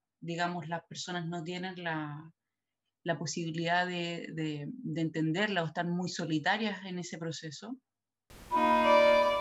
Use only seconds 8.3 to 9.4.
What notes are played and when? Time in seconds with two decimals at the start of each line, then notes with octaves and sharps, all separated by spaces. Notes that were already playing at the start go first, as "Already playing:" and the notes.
8.52 A#3 D#4 F4 B5
8.84 D5